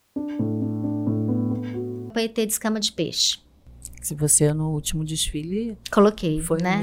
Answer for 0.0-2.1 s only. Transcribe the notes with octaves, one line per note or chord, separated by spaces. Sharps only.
D4
A2
D4
D4
A2
B3
B3
F#4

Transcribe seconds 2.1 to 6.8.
paetê de escama de peixe. Se você no último desfile coloquei, foi né?